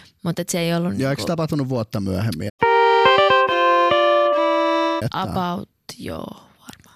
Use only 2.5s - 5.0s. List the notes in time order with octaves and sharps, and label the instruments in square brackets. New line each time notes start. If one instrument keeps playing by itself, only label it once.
[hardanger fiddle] G4 [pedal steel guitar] A#4
[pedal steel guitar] C5
D5
C5
[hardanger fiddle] F4 [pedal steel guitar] C5
[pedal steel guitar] D5
[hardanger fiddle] E4